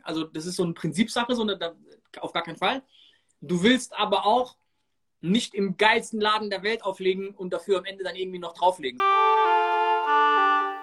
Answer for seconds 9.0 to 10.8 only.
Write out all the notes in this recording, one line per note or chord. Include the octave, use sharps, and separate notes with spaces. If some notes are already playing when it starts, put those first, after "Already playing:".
Already playing: G4
A4
G4
F4
A4
D4 A4
G4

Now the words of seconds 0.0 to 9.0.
Also das ist so eine Prinzipsache, so da, auf gar keinen Fall. Du willst aber auch nicht im geilsten Laden der Welt auflegen und dafür am Ende dann irgendwie noch drauflegen.